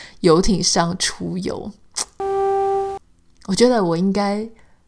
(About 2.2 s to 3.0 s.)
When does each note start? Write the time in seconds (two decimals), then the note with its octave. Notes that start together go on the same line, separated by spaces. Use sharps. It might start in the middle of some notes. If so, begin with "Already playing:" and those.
Already playing: G4